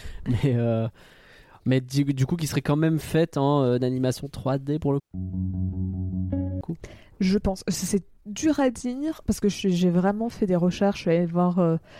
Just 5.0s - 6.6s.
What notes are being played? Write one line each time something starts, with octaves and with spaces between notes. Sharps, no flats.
F#2
F#2
F#2
F#2
F#2
F#2
F#2 C#4